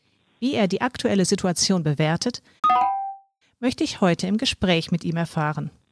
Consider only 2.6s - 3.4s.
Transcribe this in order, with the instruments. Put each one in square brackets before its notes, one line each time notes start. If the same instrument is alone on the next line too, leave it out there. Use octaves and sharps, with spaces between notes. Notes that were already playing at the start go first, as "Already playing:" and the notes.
[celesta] D#6
F#5
B5
G5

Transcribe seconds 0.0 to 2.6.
Wie er die aktuelle Situation bewertet,